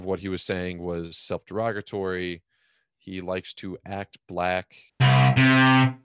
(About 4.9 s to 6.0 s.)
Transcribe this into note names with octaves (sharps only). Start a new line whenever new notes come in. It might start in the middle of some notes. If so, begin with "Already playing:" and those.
C2
C3